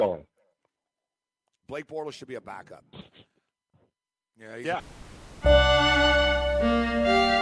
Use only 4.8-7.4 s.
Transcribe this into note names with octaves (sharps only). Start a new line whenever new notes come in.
C2 D4 D5 F#5
A#3
G4 F5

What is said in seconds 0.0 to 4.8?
calling. Blake Bortles should be a backup. Yeah, he's Yeah.